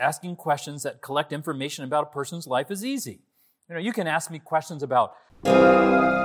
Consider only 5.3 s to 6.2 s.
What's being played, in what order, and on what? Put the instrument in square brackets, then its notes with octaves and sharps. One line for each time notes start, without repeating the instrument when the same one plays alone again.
[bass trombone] C2 [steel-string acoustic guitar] E3 C4 F4 [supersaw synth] F5 D#6